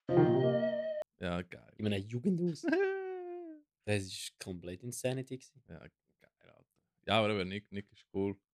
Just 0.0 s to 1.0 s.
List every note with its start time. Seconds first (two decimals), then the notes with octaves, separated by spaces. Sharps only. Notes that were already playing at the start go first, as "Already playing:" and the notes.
0.08 F3 D#5
0.17 D#3
0.25 A#2
0.34 C3
0.43 A#3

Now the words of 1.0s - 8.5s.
Ja, geil. In einem Jugendhaus. Das ist komplett Insanity. Gewesen. ja, geil, Alter. Ja, aber eben, Nick, Nick ist cool.